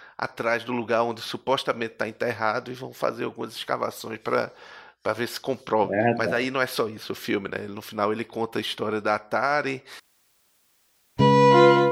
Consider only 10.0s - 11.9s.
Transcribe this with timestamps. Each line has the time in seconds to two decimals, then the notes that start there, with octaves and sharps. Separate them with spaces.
11.19 C#3 G#3 B4
11.52 F4